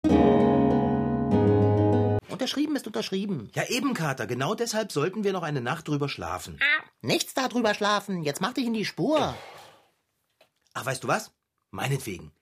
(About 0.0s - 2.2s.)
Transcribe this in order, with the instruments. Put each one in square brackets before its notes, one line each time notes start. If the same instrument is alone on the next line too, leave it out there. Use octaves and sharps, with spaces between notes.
[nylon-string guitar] D#4
D#2 C#3 G#3 B3 C#4
C#4
B3
G#2 G#3 B3 C#4
C#4
C#4
D#4
B3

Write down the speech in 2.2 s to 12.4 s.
Unterschrieben ist unterschrieben. Ja, eben, Kater. Genau deshalb sollten wir noch eine Nacht drüber schlafen. Nichts darüber schlafen. Jetzt mach dich in die Spur. Ach, weißt du was? Meinetwegen.